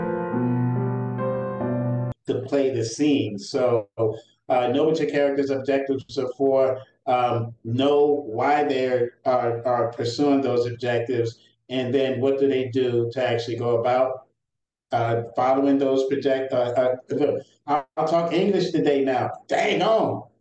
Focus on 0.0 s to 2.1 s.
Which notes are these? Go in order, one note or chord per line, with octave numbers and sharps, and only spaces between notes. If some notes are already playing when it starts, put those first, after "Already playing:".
Already playing: F3 A3 A#4 B4
B2
G3
G3 C5
B2 D5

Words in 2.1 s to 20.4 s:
to play the scene. So uh, know what your character's objectives are for, um, know why they are, are pursuing those objectives, and then what do they do to actually go about uh, following those project. Uh, uh, I'll, I'll, talk English today now. Dang on.